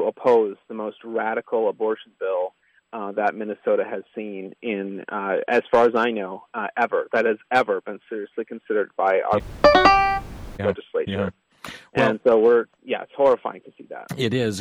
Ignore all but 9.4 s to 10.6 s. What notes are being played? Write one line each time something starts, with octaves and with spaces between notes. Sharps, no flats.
D5
F#4
G4